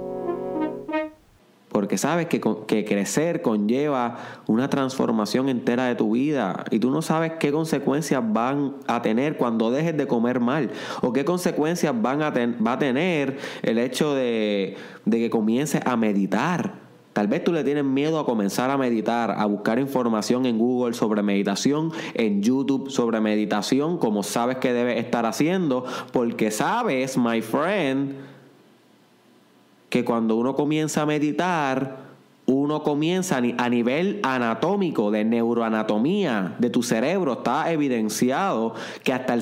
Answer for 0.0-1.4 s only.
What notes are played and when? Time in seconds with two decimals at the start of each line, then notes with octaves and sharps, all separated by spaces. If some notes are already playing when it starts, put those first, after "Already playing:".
Already playing: C#3 F#3 B3
0.23 F4
0.55 D#4
0.89 D#4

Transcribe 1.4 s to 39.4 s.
porque sabes que, que, crecer conlleva una transformación entera de tu vida y tú no sabes qué consecuencias van a tener cuando dejes de comer mal o qué consecuencias van a va a tener el hecho de, de que comiences a meditar. Tal vez tú le tienes miedo a comenzar a meditar, a buscar información en Google sobre meditación, en YouTube sobre meditación, como sabes que debes estar haciendo, porque sabes, my friend, que cuando uno comienza a meditar, uno comienza a nivel anatómico, de neuroanatomía de tu cerebro, está evidenciado que hasta el